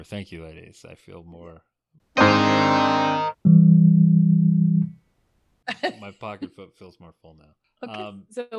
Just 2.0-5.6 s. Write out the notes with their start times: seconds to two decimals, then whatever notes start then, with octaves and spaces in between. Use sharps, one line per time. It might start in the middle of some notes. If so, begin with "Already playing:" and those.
2.18 G#2 C4 D4 A#4 C5 D#5
3.45 E3 G3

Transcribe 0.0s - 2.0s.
Thank you, ladies. I feel more.